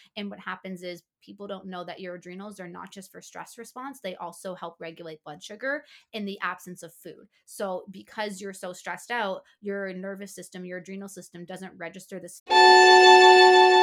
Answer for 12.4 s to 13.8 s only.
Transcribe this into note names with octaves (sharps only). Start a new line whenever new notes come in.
F#4 A5